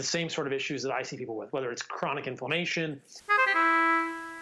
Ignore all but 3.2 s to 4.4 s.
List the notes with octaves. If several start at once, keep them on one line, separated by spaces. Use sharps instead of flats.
G#4
C5
G4
E4